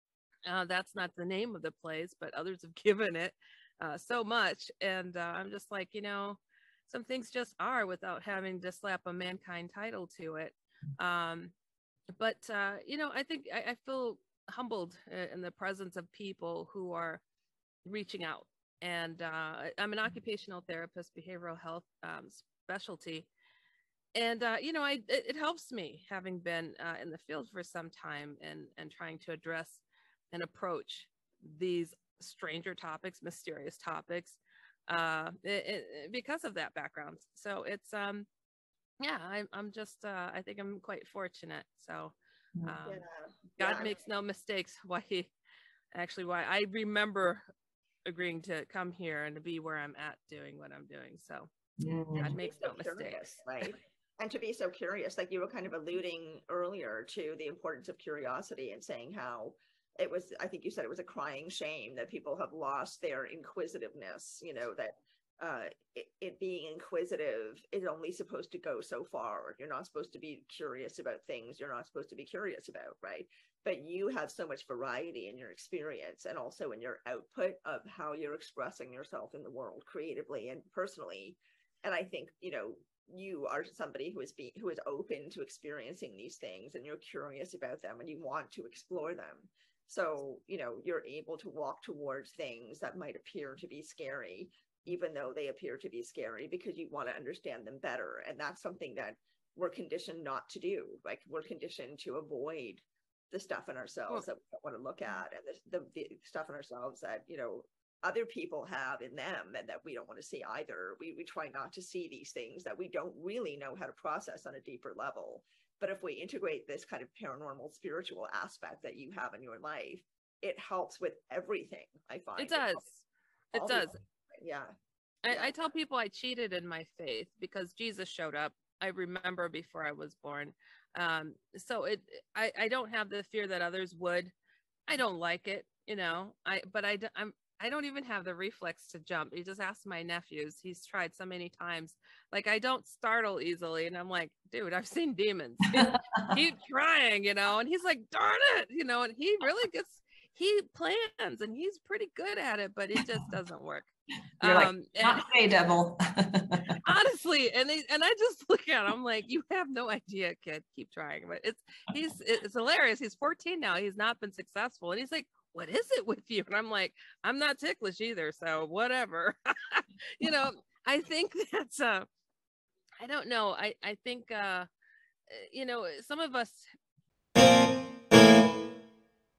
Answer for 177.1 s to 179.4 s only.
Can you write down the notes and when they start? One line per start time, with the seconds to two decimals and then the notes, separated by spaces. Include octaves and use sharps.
177.36 A#2 F3 C4
178.12 A2 E3 A#3 E4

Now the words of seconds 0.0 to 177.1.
uh, that's not the name of the place but others have given it uh, so much. And uh, i'm just like you know some things just are without having to slap a mankind title to it. Um, but uh, you know i think I, I feel humbled in the presence of people who are reaching out. And uh, I'm an occupational therapist, behavioral health um, specialty. And, uh, you know, I, it, it, helps me having been uh, in the field for some time and, and trying to address and approach these stranger topics, mysterious topics, uh, it, it, because of that background. So it's, um, yeah, I'm, I'm just, uh, I think I'm quite fortunate. So, Mm-hmm. Um, Yeah. God Yeah. makes no mistakes. Why he, actually, why I remember agreeing to come here and to be where I'm at doing what I'm doing. So Mm. God makes no curious, mistakes. right? And to be so curious, like you were kind of alluding earlier to the importance of curiosity and saying how it was, I think you said it was a crying shame that people have lost their inquisitiveness, you know, that uh, it, it being inquisitive is only supposed to go so far. You're not supposed to be curious about things you're not supposed to be curious about, right? But you have so much variety in your experience and also in your output of how you're expressing yourself in the world creatively and personally and i think you know you are somebody who is be who is open to experiencing these things and you're curious about them and you want to explore them so you know you're able to walk towards things that might appear to be scary even though they appear to be scary because you want to understand them better and that's something that we're conditioned not to do like we're conditioned to avoid the stuff in ourselves that we don't want to look mm-hmm. at and the, the, the stuff in ourselves that you know other people have in them and that we don't want to see either. We we try not to see these things that we don't really know how to process on a deeper level. But if we integrate this kind of paranormal spiritual aspect that you have in your life, it helps with everything. I find It does. It the- does. Yeah. I, Yeah. I tell people I cheated in my faith because Jesus showed up. I remember before I was born. Um, so it, I, I don't have the fear that others would. I don't like it, you know. I, but I, I'm, I don't even have the reflex to jump. You just ask my nephews. He's tried so many times. Like I don't startle easily, and I'm like, dude, I've seen demons. Keep trying, you know. And he's like, darn it, you know. And he really gets. He plans, and he's pretty good at it, but it just doesn't work. You're Um, and- Not today, devil. honestly and they, and i just look at him I'm like you have no idea kid. Keep trying. But it's he's it's hilarious. He's 14 now. He's not been successful. And he's like what is it with you? And i'm like i'm not ticklish either so whatever. You know i think that's uh i don't know. I i think uh you know some of us